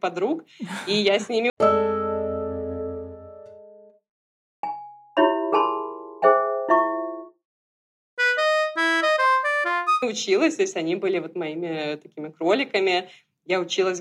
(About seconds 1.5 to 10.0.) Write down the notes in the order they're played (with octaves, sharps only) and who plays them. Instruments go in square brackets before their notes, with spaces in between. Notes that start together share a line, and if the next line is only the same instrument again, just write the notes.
[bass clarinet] F2 [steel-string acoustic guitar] G#3 A4 [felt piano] D5 D#5 E6
[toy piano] G#5
E4 F4 G4 C#5 E5 B5
G#4 A#4 G#5 A5 B5 C6
G#4 C5 E5 G5 G#5
E4 F4 E5 C#6
[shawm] B4
D#5
E4
D#5
C5
D5
F4
D#6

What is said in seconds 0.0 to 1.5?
подруг, и я с ними